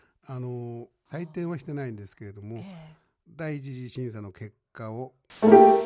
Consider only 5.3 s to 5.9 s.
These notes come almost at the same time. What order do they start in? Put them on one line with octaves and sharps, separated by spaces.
A3 A#3 G4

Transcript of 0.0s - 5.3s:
あの採点はしてないんですけれども、えー、第一次審査の結果を